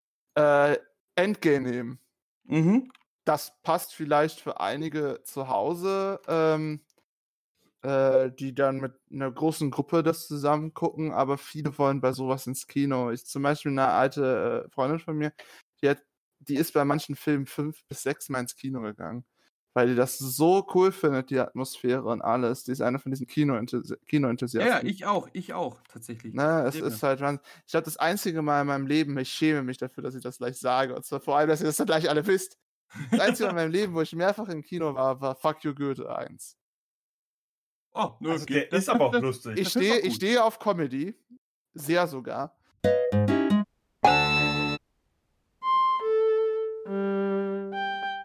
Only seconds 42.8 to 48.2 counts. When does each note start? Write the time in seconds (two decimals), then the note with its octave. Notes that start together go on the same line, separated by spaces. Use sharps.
42.84 B4 C#5 D#5 F5
43.12 G#2
43.28 C#4 D#4 E4 G4
43.50 G#3
44.05 D2 D3 C5 F#5 G#5 A5 E6
45.64 C6
46.03 A4
46.88 G3
47.74 G5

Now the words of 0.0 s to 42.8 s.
äh, Endgame nehmen, Mhm. das passt vielleicht für einige zu Hause, ähm, äh, die dann mit einer großen Gruppe das zusammen gucken, aber viele wollen bei sowas ins Kino. Ich zum Beispiel eine alte äh, Freundin von mir, die hat, die ist bei manchen Filmen fünf bis sechs Mal ins Kino gegangen. Weil die das so cool findet, die Atmosphäre und alles. Die ist eine von diesen Ja, Kino-Enthusiasten. ja, ich auch, ich auch, tatsächlich. Ne, es ist halt, ich glaube, das einzige Mal in meinem Leben, ich schäme mich dafür, dass ich das gleich sage. Und zwar vor allem, dass ihr das dann gleich alle wisst. Das einzige Mal in meinem Leben, wo ich mehrfach im Kino war, war Fuck You Goethe 1. Oh, nö, Also der ist aber auch lustig. Ich stehe, ich stehe auf Comedy. Sehr sogar.